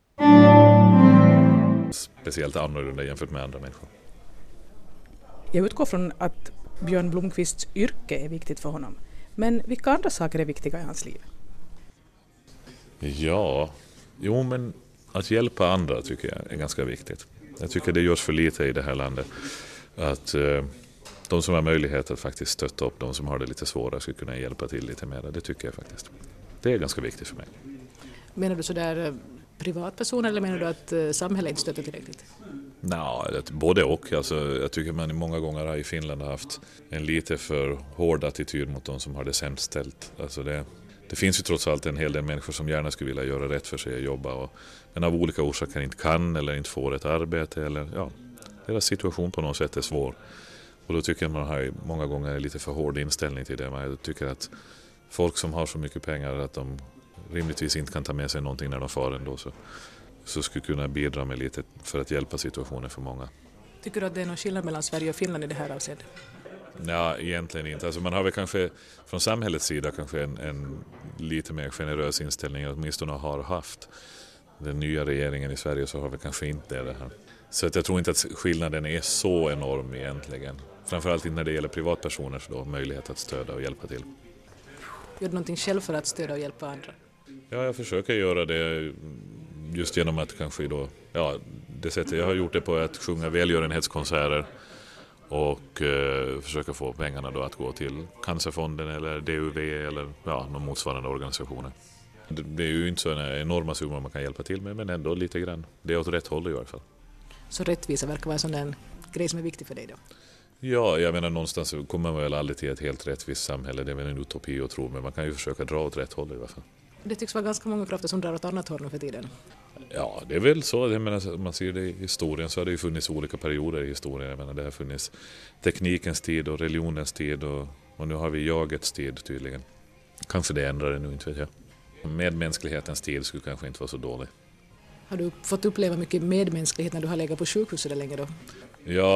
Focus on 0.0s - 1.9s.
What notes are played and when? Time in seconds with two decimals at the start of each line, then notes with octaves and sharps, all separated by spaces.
0.22 A2 F#3 D4
0.94 A2 E3 G3 C4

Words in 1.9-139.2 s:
speciellt annorlunda jämfört med andra människor. Jag utgår från att Björn Blomqvists yrke är viktigt för honom. Men vilka andra saker är viktiga i hans liv? Ja, jo men att hjälpa andra tycker jag är ganska viktigt. Jag tycker det görs för lite i det här landet. Att eh, de som har möjlighet att faktiskt stötta upp de som har det lite svårare ska kunna hjälpa till lite mer. Det tycker jag faktiskt. Det är ganska viktigt för mig. Menar du sådär eh, privatperson eller menar du att eh, samhället inte stöttar tillräckligt? Nej, både och. Alltså, jag tycker man många gånger här i Finland har haft en lite för hård attityd mot de som har det sämst ställt. Alltså det, det finns ju trots allt en hel del människor som gärna skulle vilja göra rätt för sig och jobba och, men av olika orsaker inte kan eller inte får ett arbete eller ja, deras situation på något sätt är svår. Och då tycker jag man har många gånger en lite för hård inställning till det. Man tycker att folk som har så mycket pengar att de rimligtvis inte kan ta med sig någonting när de far ändå så, så skulle kunna bidra med lite för att hjälpa situationen för många. Tycker du att det är någon skillnad mellan Sverige och Finland i det här avseendet? Ja, egentligen inte. Alltså man har väl kanske från samhällets sida kanske en, en lite mer generös inställning, åtminstone har haft. Den nya regeringen i Sverige så har vi kanske inte det här. Så att jag tror inte att skillnaden är så enorm egentligen. Framförallt inte när det gäller privatpersoners då, möjlighet att stödja och hjälpa till. Gör du någonting själv för att stödja och hjälpa andra? Ja, jag försöker göra det just genom att kanske då, ja, det sättet jag har gjort det på är att sjunga välgörenhetskonserter och eh, försöka få pengarna då att gå till Cancerfonden eller DUV eller ja, någon motsvarande organisationer. Det, det är ju inte sådana enorma summor man kan hjälpa till med men ändå lite grann. Det är åt rätt håll i alla fall. Så rättvisa verkar vara en sån där grej som är viktig för dig då? Ja, jag menar någonstans kommer man väl aldrig till ett helt rättvist samhälle. Det är väl en utopi att tro, men man kan ju försöka dra åt rätt håll i alla fall. Det tycks vara ganska många krafter som drar åt annat håll nu för tiden. Ja, det är väl så. Jag menar, man ser det i historien så har det ju funnits olika perioder i historien. Jag menar, det har funnits teknikens tid och religionens tid och, och nu har vi jagets tid tydligen. Kanske det ändrar det nu, inte vet jag. Medmänsklighetens tid skulle kanske inte vara så dålig. Har du fått uppleva mycket medmänsklighet när du har legat på sjukhus så länge då? Ja,